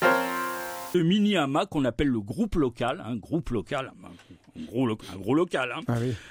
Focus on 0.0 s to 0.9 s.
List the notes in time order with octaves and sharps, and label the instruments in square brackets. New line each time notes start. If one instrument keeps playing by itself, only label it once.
[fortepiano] F3 C4 F4 A#4 C5 C#5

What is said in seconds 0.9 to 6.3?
mini-amas qu'on appelle le groupe local, un groupe local, un gros, lo- un gros local, hein, Ah oui.